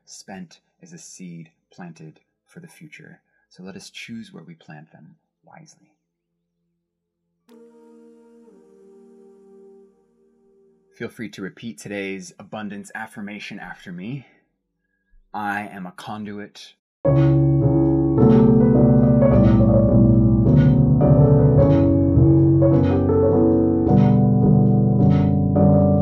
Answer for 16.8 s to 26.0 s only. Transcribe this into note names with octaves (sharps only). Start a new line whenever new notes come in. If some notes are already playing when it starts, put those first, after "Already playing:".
C#2 C#3 E3 C#5
C#2 C#3 E3
C#2 B2 F#3 A3 A4
G4
A4
B4
C#2 B2 F#3 A3 D5
D5
C#5
B1 A2 G3 D5
D5
C#5
D5
C#5
B1 A2 G3
E1 D2 C#3 F#3 B3
E1 D2 C#3 F#3 B3 D5
B4
A4
B4
F#1 F#2 C#3 E3 C#5
F#1 F#2 C#3 E3
C#5
F#2 E3 B3 B4
G4
A4
C#5
F#2 E3 B3 B4
E1 E2 D3 G3 B3
E1 E2 D3 G3 B3
F#2 D3 G3
F#2 D3 G3 D5
D5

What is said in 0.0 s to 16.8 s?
spent is a seed planted for the future. So let us choose where we plant them wisely. Feel free to repeat today's abundance affirmation after me. I am a conduit